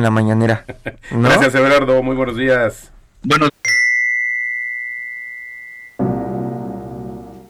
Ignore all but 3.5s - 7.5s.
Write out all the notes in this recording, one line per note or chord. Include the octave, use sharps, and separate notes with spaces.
B6 C7
C2 A#2 F#3